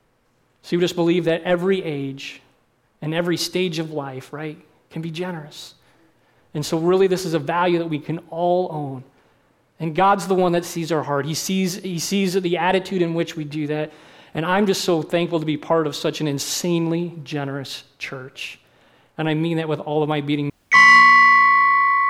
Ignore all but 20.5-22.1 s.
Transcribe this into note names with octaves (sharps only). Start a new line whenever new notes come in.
C6 C#6 B6 C#7